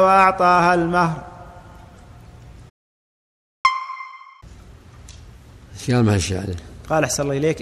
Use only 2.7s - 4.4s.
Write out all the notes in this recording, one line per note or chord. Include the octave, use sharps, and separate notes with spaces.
C6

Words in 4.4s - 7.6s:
إيش قال مع الشاعر قال أحسن الله إليك.